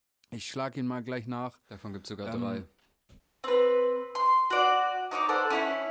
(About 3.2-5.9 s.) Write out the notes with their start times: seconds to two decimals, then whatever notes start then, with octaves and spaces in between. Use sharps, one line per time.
3.44 C4 B4
4.15 C6
4.50 F#4 D5
5.11 D#4 C#5 C#6 D6
5.29 A4 C5 D5 F#5
5.50 C#4 E4 C#5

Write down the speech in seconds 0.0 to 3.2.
Ich schlag ihn mal gleich nach. Davon gibt es sogar Ähm, drei.